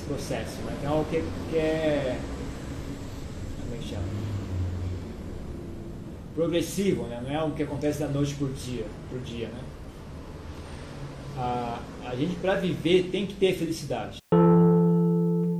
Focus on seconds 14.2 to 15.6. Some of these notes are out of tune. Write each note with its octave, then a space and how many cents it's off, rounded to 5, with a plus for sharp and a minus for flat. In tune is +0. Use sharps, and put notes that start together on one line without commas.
F3 -45 A4 -10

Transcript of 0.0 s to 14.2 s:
processo. Né? Então, algo que, que é. Como é que chama? Progressivo, né? não é algo que acontece da noite por dia. Por dia né? a, a gente, para viver, tem que ter felicidade,